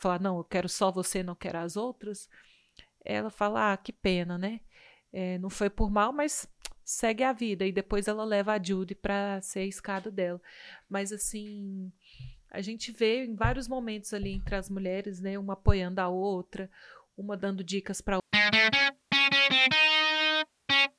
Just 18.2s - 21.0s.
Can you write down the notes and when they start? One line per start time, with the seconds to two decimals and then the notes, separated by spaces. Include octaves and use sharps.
18.34 G#3
18.53 A3
18.73 C#4
19.12 C#4
19.32 C#4
19.51 C4
19.71 D#4
20.70 C#4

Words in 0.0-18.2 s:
falar, não, eu quero só você, não quero as outras, ela fala, ah, que pena, né? É, não foi por mal, mas segue a vida. E depois ela leva a Judy para ser a escada dela. Mas assim, a gente vê em vários momentos ali entre as mulheres, né, uma apoiando a outra, uma dando dicas para